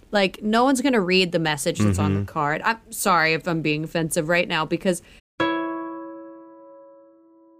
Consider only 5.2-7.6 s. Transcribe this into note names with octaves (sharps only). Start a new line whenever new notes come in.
E4 C#5